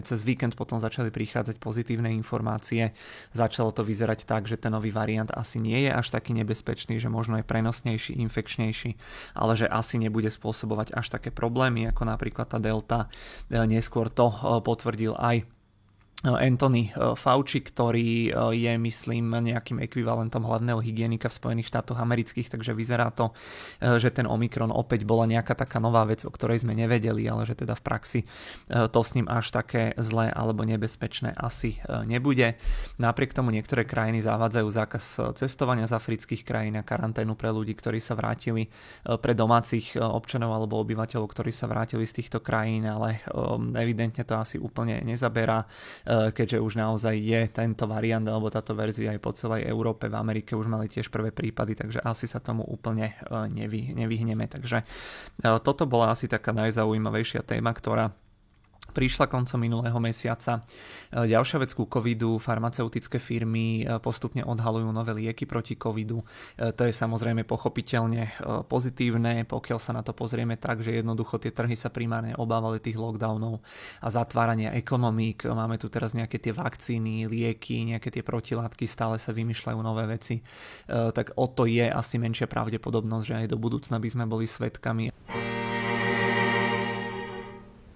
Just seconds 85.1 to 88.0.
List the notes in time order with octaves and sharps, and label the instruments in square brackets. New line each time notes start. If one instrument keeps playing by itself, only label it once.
[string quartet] A#2 G3 G4 G#4 A#4